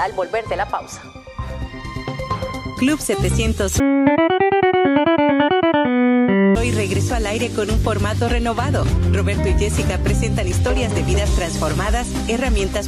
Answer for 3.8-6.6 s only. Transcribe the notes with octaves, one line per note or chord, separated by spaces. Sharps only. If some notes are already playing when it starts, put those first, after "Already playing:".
Already playing: C#4
D4
E4
F#4
G4
G4
F#4
F#4
C#4
D4
E4
D4
C#4
D4
F#4
E4
D4
B3
G3